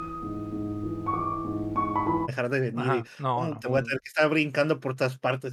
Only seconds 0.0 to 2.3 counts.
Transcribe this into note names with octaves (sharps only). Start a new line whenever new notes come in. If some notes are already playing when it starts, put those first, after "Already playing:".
Already playing: E3 D#6
G#2
G#2
E3
C#6
E3 D6
G#2
G#2 C#6
B5
E3 B5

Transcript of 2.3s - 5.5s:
dejar de venir. Ajá, y, no, "Oh, no. Te voy a tener que estar brincando por todas partes.